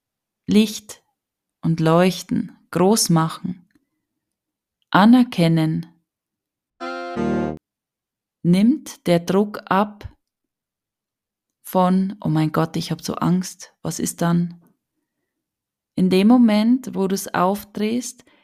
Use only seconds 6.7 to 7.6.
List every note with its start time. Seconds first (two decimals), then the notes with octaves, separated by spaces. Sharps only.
6.81 C4 F4
7.16 D#2 A#2 F3 G3